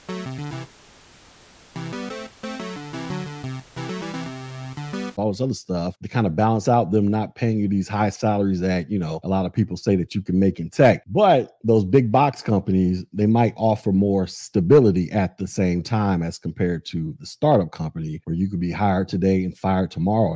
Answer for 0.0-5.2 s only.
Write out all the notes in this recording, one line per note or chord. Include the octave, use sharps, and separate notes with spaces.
F#3 A3
C3
D3
C3 E3
C3 E3
G3 B3
A3 C4
A3 C4
F#3 A3
D3
C3 E3
D3 F#3
D3
C3
C3 E3
F#3 A3
E3 G3
C3 E3
C3
D3
G3 B3